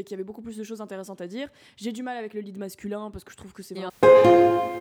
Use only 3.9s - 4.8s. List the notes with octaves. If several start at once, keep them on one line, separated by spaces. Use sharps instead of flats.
G#4 C5
F4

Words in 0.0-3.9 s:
qui, avait beaucoup plus de choses intéressantes à dire. J'ai du mal avec le lead masculin parce que je trouve que c'est vraiment.